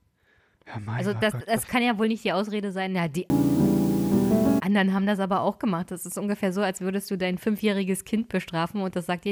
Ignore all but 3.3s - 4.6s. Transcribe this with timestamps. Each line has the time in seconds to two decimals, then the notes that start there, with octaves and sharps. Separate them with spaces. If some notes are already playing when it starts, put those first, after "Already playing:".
Already playing: E2 C#3 E3 G3 C#4 D4
3.55 E2 C#3 E3 G3
4.12 E2 B2 G3
4.31 A3
4.45 C#4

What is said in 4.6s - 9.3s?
anderen haben das aber auch gemacht. Das ist ungefähr so, als würdest du dein fünfjähriges Kind bestrafen und das sagt dir,